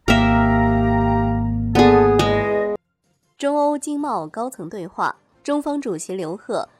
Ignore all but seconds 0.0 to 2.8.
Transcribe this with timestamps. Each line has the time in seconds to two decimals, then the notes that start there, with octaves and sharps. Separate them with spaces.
0.08 G#1 A#3 G4 A#4 E5 F5 A#5
1.75 D3 B3 G#4 A5
2.19 E2 G#3 D#5